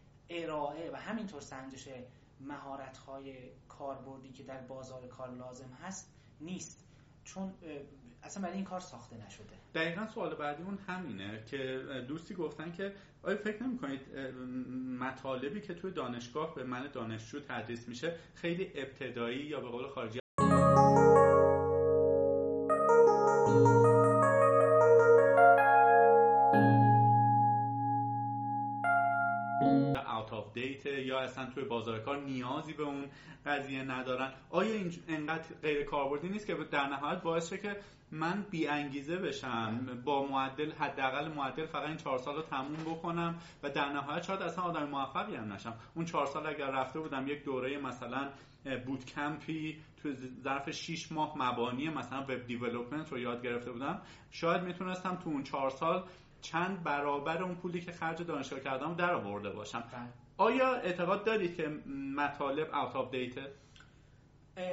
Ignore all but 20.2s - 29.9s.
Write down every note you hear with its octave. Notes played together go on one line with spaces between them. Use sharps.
F2 C#3 G#3 C#4 C#5
D#5
C#5
G#4
A#4
C#5
D#5
A#4
G#4
A#4
A#2 G#3 C#4 A#4
A#4
D#5
D#5
C#5
D#5
D#5
A#4
A#4
C#5
F5
G#5
A#2 G#3 C#4 G#5
F5
C#3 A#3 C#4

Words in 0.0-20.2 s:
ارائه و همینطور سنجش مهارت های کاربردی که در بازار کار لازم هست نیست. چون اصلا برای این کار ساخته نشده. دقیقا سوال بعدیمون همینه که دوستی گفتن که آیا فکر نمی کنید مطالبی که توی دانشگاه به من دانشجو تدریس میشه خیلی ابتدایی یا به قول خارجی